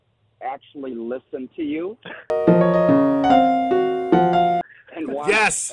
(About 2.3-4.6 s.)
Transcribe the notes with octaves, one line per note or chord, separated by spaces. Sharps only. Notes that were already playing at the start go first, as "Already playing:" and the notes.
Already playing: F#4 A#4 D#5
F3 D#5
C#5
D#5
C#3
F#5
C4 F5
F#4
F3 F#5
F5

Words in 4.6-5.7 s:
and want Yes.